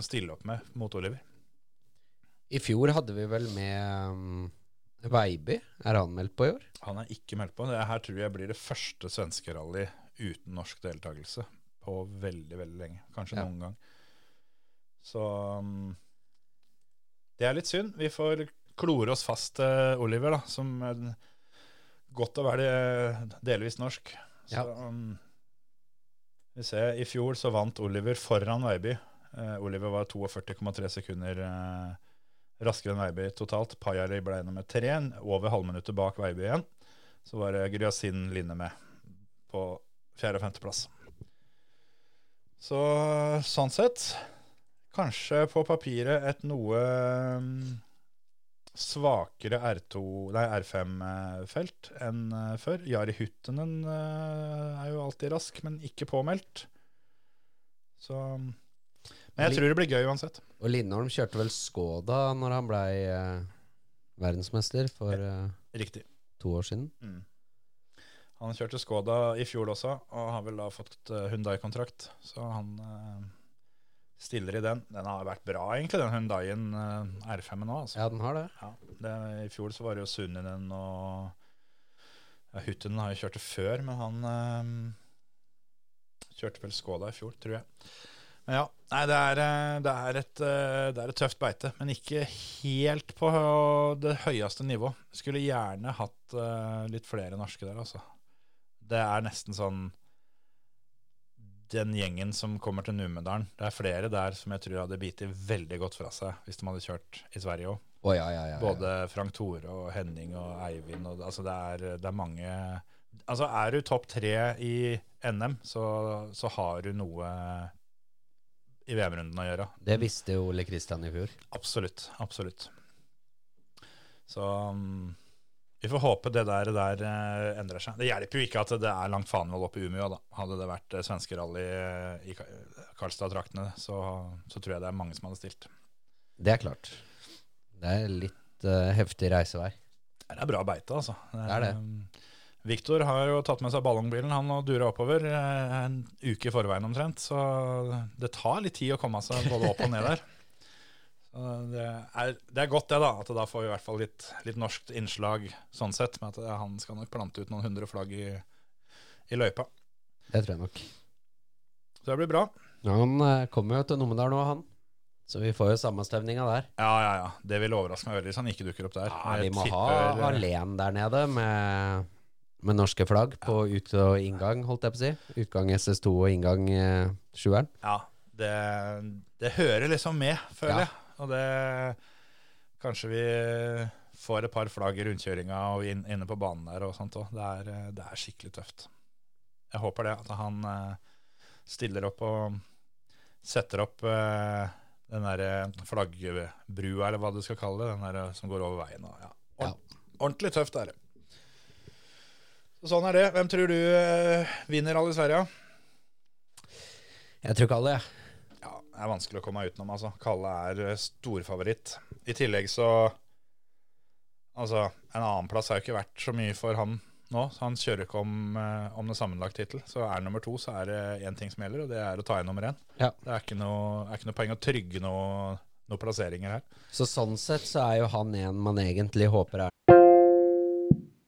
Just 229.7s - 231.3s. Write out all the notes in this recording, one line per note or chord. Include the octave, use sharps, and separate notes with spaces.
F4 C5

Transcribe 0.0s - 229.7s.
noe å stille opp med mot Oliver. I fjor hadde vi vel med um, Veiby. Er han meldt på i år? Han er ikke meldt på. Det her tror jeg blir det første svenskerally uten norsk deltakelse på veldig, veldig lenge. Kanskje Ja. noen gang. Så um, det er litt synd. Vi får klore oss fast til Oliver, da, som er godt å være delvis norsk. Så, Ja. um, vi ser, I fjor så vant Oliver foran Veiby. Uh, Oliver var 42,3 sekunder eh, raskere enn Veiby totalt. Pajari ble nummer tre, over halvminuttet bak Veiby igjen. Så var det Gryasin Linne med på fjerde- og femteplass. Så sånn sett Kanskje på papiret et noe mm, svakere R2, nei, R5-felt enn eh, før. Jari Huttenen eh, er jo alltid rask, men ikke påmeldt. Så Men jeg tror det blir gøy uansett. Og Lindholm kjørte vel Skoda når han blei eh, verdensmester for eh, to år siden. Mm. Han kjørte Skoda i fjor også, og har vel da fått eh, Hyundai-kontrakt. Så han eh, stiller i den. Den har vært bra, egentlig, den Hundaien eh, R5-en nå. Altså. Ja, den har det. Ja, det, I fjor så var det jo Sunninen og ja, Hutten har jo kjørt det før, men han eh, kjørte vel Skoda i fjor, tror jeg. Ja, nei, det er, eh, det, er et, eh, det er et tøft beite, men ikke helt på det høyeste nivå. Skulle gjerne hatt eh, litt flere norske der, altså. Det er nesten sånn den gjengen som kommer til Numedalen. Det er flere der som jeg tror hadde bitt veldig godt fra seg hvis de hadde kjørt i Sverige òg. Oh, ja, ja, ja, ja. Både Frank Tore og Henning og Eivind. Og, altså det, er, det er mange Altså Er du topp tre i NM, så, så har du noe i VM-runden å gjøre. Det visste jo Ole Kristian i fjor. Absolutt. Absolutt. Så um, vi får håpe det der, der uh, endrer seg. Det hjelper jo ikke at det er langt faenvoll oppe i Umeå. da. Hadde det vært uh, svenskerally eh, i Karlstad-traktene, så, så tror jeg det er mange som hadde stilt. Det er klart. Det er litt eh, heftig reisevei. Det er bra beite, altså. Det er det. um, Viktor har jo tatt med seg ballongbilen han og dura oppover eh, en uke i forveien omtrent. Så det tar litt tid å komme seg både opp og ned der. Så det, er, det er godt det, da. At da får vi i hvert fall litt, litt norsk innslag sånn sett. Med at han skal nok plante ut noen hundre flagg i, i løypa. Det tror jeg nok. Så det blir bra. Ja, han eh, kommer jo til Numedal nå, han. Så vi får jo sammenstemninga der. Ja, ja, ja. Det vil overraske meg veldig hvis han ikke dukker opp der. Ja, vi må må ha tipper- Alen der nede med, med norske flagg på ut- og inngang, holdt jeg på å si. Utgang SS2 og inngang eh, sjueren. Ja, det, det hører liksom med, føler Ja. jeg. Og det Kanskje vi får et par flagg i rundkjøringa og inn, inne på banen der og sånt òg. Det, eh, det er skikkelig tøft. Jeg håper det, at han eh, stiller opp og setter opp eh, den derre flaggbrua, eller hva du skal kalle det, den der som går over veien. Og, ja. Ordentlig tøft er det. Så sånn er det. Hvem tror du eh, vinner i Sverige? Jeg tror Kalle, alle, jeg. Ja, det er vanskelig å komme meg utenom, altså. Kalle er eh, storfavoritt. I tillegg så Altså, en annenplass har jo ikke vært så mye for han nå. Så han kjører ikke om, eh, om det sammenlagt tittel. Så er han nummer to, så er det én ting som gjelder, og det er å ta igjen nummer én. Ja. Det er ikke noe, er ikke noe poeng å trygge noe, noen plasseringer her. Så sånn sett så er jo han en man egentlig håper